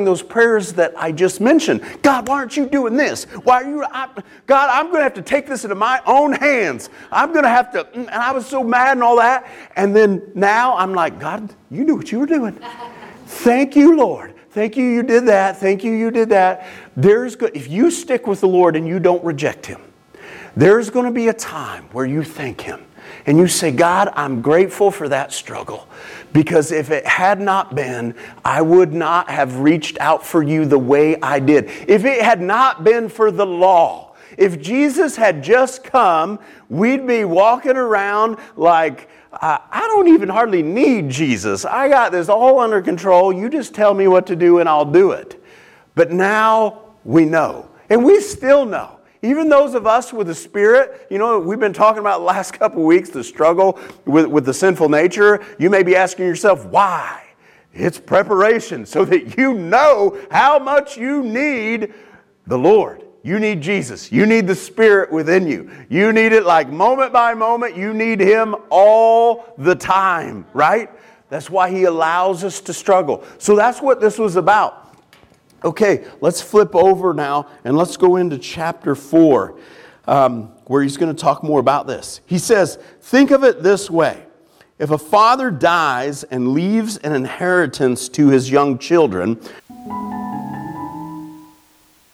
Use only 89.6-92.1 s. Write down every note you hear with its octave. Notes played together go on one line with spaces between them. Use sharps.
B3
G#3 B5
B3
A5
G#3
C#3 G#5
D#4 A5
E3
B5
D#4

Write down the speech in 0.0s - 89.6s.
those prayers that I just mentioned. God, why aren't you doing this? Why are you, I, God, I'm going to have to take this into my own hands. I'm going to have to, mm, and I was so mad and all that. And then now I'm like, God, you knew what you were doing. Thank you, Lord. Thank you, you did that. Thank you, you did that. There's go- if you stick with the Lord and you don't reject Him, there's going to be a time where you thank Him and you say, God, I'm grateful for that struggle because if it had not been, I would not have reached out for you the way I did. If it had not been for the law, if Jesus had just come, we'd be walking around like, I don't even hardly need Jesus. I got this all under control. You just tell me what to do and I'll do it. But now we know. And we still know. Even those of us with the Spirit, you know, we've been talking about the last couple weeks the struggle with, with the sinful nature. You may be asking yourself, why? It's preparation so that you know how much you need the Lord. You need Jesus. You need the Spirit within you. You need it like moment by moment. You need Him all the time, right? That's why He allows us to struggle. So that's what this was about. Okay, let's flip over now and let's go into chapter 4, um, where he's going to talk more about this. He says, Think of it this way if a father dies and leaves an inheritance to his young children,